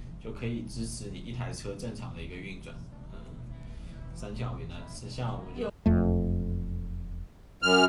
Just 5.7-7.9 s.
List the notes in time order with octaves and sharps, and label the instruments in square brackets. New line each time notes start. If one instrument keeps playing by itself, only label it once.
[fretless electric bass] E1 F2 A3
[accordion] F#2 F6